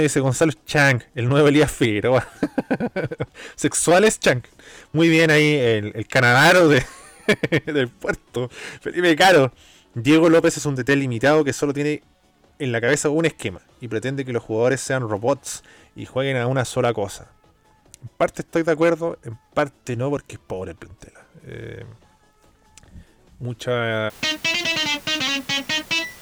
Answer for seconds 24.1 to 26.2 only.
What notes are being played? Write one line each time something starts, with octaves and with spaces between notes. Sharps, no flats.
D#4
E4
F4
E4
D#4
D4
D#4
C4
C#4
C#4
D#4
E4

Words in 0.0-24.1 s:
dice Gonzalo Chang, el nuevo Elías Figueroa. Sexuales Chang. Muy bien ahí el, el canadaro de, del puerto. Felipe Caro. Diego López es un DT limitado que solo tiene en la cabeza un esquema y pretende que los jugadores sean robots y jueguen a una sola cosa. En parte estoy de acuerdo, en parte no, porque es pobre el plantel. Eh, mucho